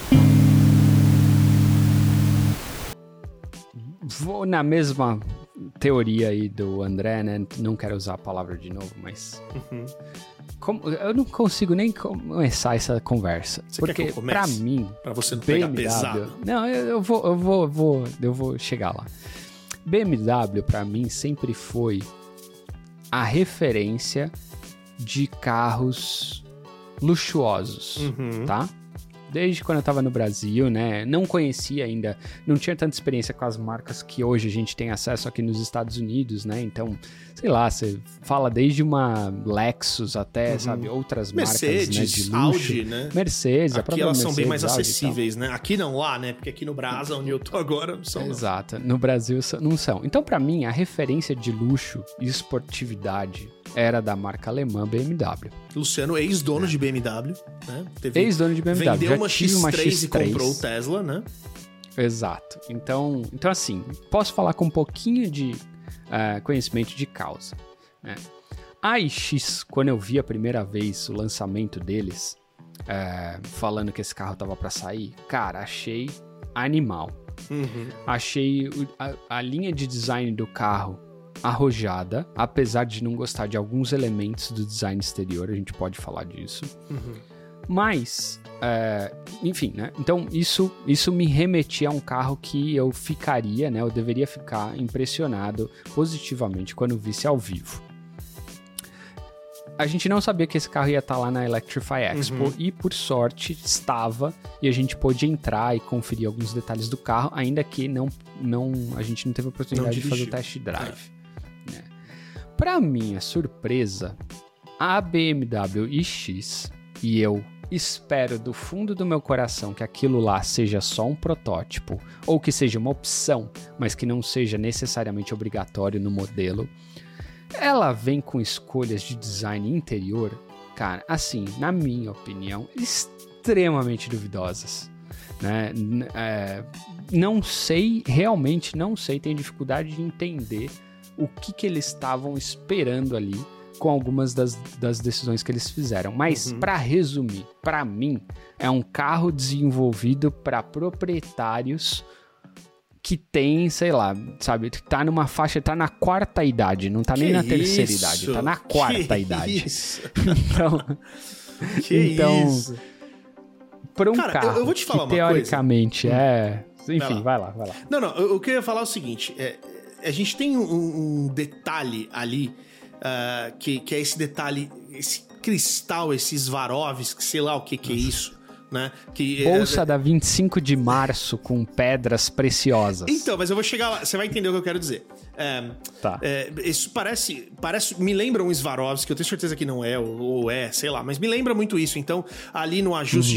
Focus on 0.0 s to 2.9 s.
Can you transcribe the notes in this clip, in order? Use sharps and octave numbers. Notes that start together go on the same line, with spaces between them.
G#2 D3 C4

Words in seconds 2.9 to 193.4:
Vou na mesma teoria aí do André, né? Não quero usar a palavra de novo, mas. Uhum. Como, eu não consigo nem começar essa conversa. Você porque para mim, para você não BMW, pegar pesado. Não, eu, eu, vou, eu vou, eu vou, eu vou chegar lá. BMW para mim sempre foi a referência de carros luxuosos, uhum. tá? Desde quando eu tava no Brasil, né? Não conhecia ainda, não tinha tanta experiência com as marcas que hoje a gente tem acesso aqui nos Estados Unidos, né? Então, sei lá, você fala desde uma Lexus até, uhum. sabe, outras Mercedes, marcas, né, de luxo. Audi, né? Mercedes, aqui a própria elas Mercedes, são bem mais Audi acessíveis, né? Aqui não lá, né? Porque aqui no Brasil, onde eu tô agora, não são. Exato, no Brasil não são. Então, para mim, a referência de luxo e esportividade era da marca alemã BMW. Luciano, ex-dono é. de BMW, né? Ex-dono de BMW. Vendeu uma X3, uma X3 e comprou o Tesla, né? Exato. Então, então assim, posso falar com um pouquinho de uh, conhecimento de causa. Né? A iX, quando eu vi a primeira vez o lançamento deles, uh, falando que esse carro tava para sair, cara, achei animal. Uhum. Achei a, a linha de design do carro arrojada, apesar de não gostar de alguns elementos do design exterior, a gente pode falar disso. Uhum. Mas, é, enfim, né? Então isso, isso me remetia a um carro que eu ficaria, né? Eu deveria ficar impressionado positivamente quando visse ao vivo. A gente não sabia que esse carro ia estar lá na Electrify Expo uhum. e por sorte estava e a gente pôde entrar e conferir alguns detalhes do carro, ainda que não, não a gente não teve a oportunidade de fazer o test drive. É. Para minha surpresa, a BMW iX e eu espero do fundo do meu coração que aquilo lá seja só um protótipo ou que seja uma opção, mas que não seja necessariamente obrigatório no modelo. Ela vem com escolhas de design interior, cara, assim, na minha opinião, extremamente duvidosas. Né? É, não sei, realmente não sei, tenho dificuldade de entender o que, que eles estavam esperando ali com algumas das, das decisões que eles fizeram. Mas, uhum. para resumir, para mim, é um carro desenvolvido para proprietários que tem, sei lá, sabe, tá numa faixa, tá na quarta idade, não tá que nem na terceira isso? idade, tá na quarta que idade. Isso? então, que então, isso? Pra um Cara, carro eu, eu vou te falar que, teoricamente coisa. é, enfim, vai lá. vai lá, vai lá. Não, não, eu, eu queria falar o seguinte, é, a gente tem um, um detalhe ali uh, que, que é esse detalhe, esse cristal, esses Varovs, que sei lá o que, que é isso. Né? Que, Bolsa é, da 25 de março com pedras preciosas. Então, mas eu vou chegar lá, você vai entender o que eu quero dizer. É, tá. É, isso parece, parece. Me lembra um Swarovski, eu tenho certeza que não é, ou, ou, é, sei lá, mas me lembra muito isso. Então, ali no ajuste uhum.